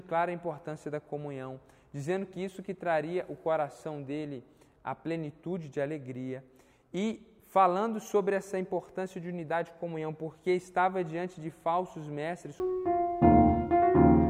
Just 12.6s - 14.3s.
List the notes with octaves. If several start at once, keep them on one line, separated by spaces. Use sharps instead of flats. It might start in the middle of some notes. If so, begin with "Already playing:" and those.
Already playing: F#4
F4
F1 D#2 D#3 F4
F4
F#4
D#2 C#3 F3 F4